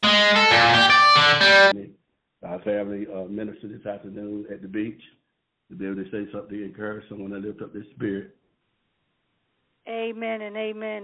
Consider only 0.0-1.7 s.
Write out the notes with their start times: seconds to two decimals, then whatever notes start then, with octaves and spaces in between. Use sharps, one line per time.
0.03 G#3
0.36 A4
0.51 A#2
0.74 G4
0.90 D5
1.16 D3
1.41 G3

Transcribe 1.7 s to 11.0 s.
me, our family, uh, minister this afternoon at the beach to be able to say something to encourage someone to lift up their spirit. Amen and amen.